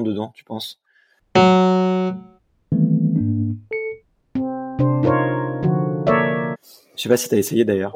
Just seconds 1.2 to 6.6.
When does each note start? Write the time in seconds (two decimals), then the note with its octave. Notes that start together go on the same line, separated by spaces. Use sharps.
1.36 F#3
2.72 D#3 E3 G3 A3 B3 C4
3.16 G#2 A#3 D4
3.71 A4 C#7
4.35 C4
4.79 C3 D4 C5
5.03 D#4 F4 A#4 C5 C#5
5.63 D3 F3 F#4
6.07 A#3 A4 A#4 C#5 D5 E5